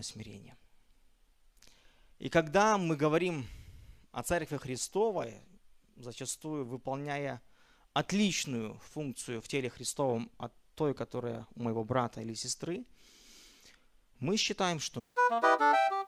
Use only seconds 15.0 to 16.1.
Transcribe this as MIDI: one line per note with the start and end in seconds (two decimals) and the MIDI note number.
15.17 15.27 71
15.31 15.38 58
15.43 15.54 64
15.43 15.54 67
15.43 15.54 71
15.43 15.54 75
15.60 15.72 62
15.60 15.72 69
15.73 15.87 76
15.73 15.87 79
15.91 16.01 67